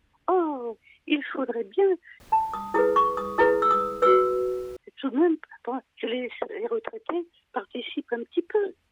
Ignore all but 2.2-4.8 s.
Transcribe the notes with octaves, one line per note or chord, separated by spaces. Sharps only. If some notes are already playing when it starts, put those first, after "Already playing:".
A5
D#6
E4 G#4 B4 D#6
C#6
D#6
E4 G#4 B4 D#6
E6
D#6
F#4 B4 E6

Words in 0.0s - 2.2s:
Oh, il faudrait bien